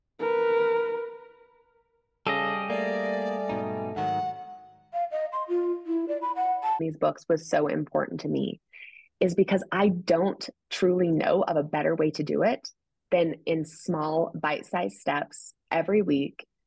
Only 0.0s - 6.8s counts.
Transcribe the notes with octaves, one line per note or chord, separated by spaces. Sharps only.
A#4 B4
C#3 G3 G#4 A4 D#5
A3 A#3 D5
G#2 B2 D#4
G#2 D#3 F#3 F#5
F5
D#5
C6
F4
E4
D5
B5
F#5
A5